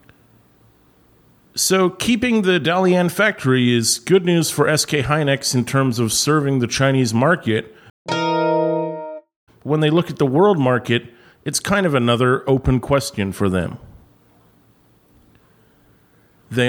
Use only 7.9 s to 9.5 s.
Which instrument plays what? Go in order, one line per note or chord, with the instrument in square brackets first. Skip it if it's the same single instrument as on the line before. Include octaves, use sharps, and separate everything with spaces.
[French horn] E3 [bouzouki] D#4 A#4